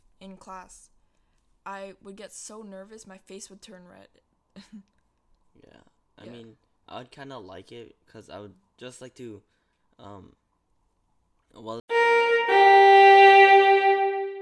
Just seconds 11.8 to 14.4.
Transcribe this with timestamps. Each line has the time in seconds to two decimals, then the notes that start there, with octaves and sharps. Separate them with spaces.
11.91 A#4
12.47 G4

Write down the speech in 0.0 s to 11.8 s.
in class i would get so nervous my face would turn red Yeah. I Yeah. mean, I would kind of like it because I would just like to, um, well